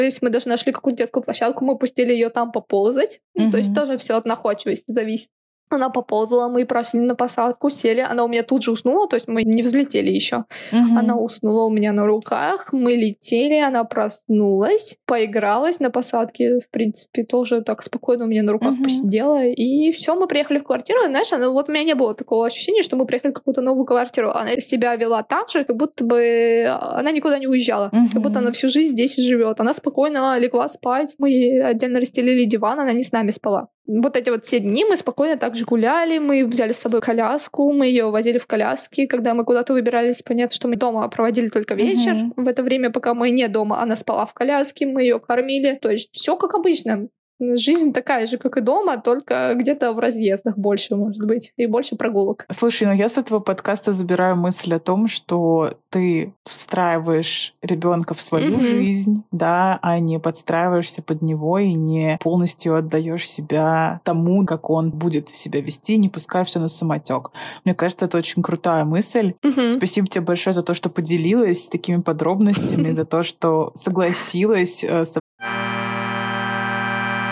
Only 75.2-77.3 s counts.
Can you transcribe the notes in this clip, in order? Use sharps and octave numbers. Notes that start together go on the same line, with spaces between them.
A#2 G3 G5